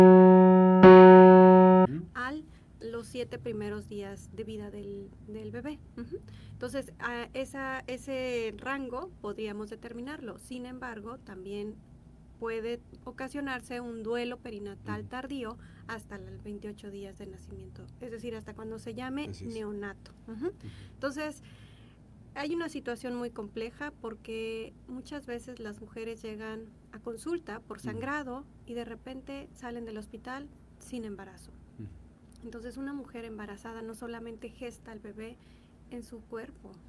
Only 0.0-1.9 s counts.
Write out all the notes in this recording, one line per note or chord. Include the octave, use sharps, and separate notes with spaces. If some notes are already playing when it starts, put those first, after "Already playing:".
Already playing: F#3
F#3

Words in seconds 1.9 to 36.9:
al los siete primeros días de vida del, bebé. Entonces, a esa, ese rango podríamos determinarlo. Sin embargo, también puede ocasionarse un duelo perinatal tardío hasta los 28 días de nacimiento, es decir, hasta cuando se llame neonato. Entonces, hay una situación muy compleja porque muchas veces las mujeres llegan a consulta por sangrado y de repente salen del hospital sin embarazo. Entonces una mujer embarazada no solamente gesta al bebé en su cuerpo,